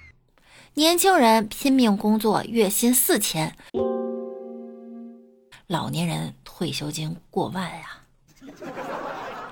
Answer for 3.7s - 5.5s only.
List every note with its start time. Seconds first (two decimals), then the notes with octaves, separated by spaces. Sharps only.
3.74 A#3 F#4 G4 C5